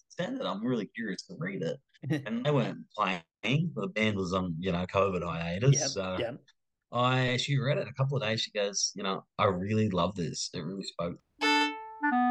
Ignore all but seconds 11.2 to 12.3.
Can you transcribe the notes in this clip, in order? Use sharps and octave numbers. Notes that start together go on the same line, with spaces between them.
D4 A4
D4
B3